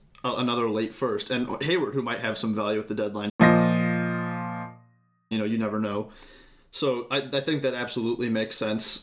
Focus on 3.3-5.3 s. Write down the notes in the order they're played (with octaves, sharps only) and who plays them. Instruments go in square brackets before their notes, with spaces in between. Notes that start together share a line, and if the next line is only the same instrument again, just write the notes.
[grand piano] A#2 F3 D#5 A#6